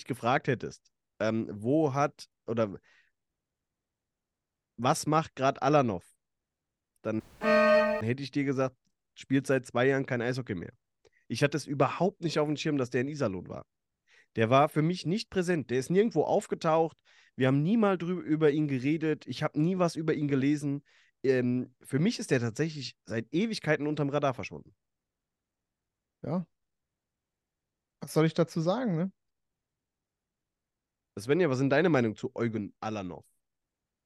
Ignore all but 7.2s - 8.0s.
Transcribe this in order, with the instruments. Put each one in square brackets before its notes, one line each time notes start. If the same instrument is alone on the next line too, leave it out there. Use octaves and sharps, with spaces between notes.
[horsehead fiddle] A3 D#5